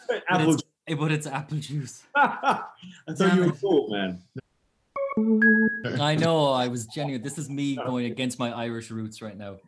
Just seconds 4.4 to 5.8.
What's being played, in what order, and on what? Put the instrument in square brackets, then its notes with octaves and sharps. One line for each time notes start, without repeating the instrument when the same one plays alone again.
[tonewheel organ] C#5
A3
[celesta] G#6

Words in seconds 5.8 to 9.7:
I know. I was genuine. This is me going against my Irish roots right now.